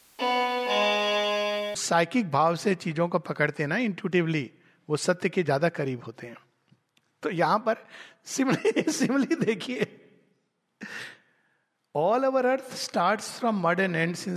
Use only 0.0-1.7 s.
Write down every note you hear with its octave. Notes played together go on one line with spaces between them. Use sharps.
B3
G#3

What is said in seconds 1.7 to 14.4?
साइकिक भाव से चीज़ों को पकड़ते हैं ना इंटूटिवली वो सत्य के ज़्यादा करीब होते हैं। तो यहाँ पर सिमली सिमली देखिए। All over earth start from mud and ends in